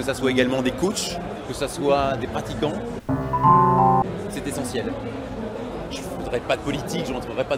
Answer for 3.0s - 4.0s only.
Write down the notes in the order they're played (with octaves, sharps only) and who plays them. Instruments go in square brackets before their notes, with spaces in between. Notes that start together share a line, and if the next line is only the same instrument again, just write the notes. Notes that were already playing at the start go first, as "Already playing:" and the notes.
[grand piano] C2
[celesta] B5
[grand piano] C3 F#3 [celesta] A5 C6
[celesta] G5 B5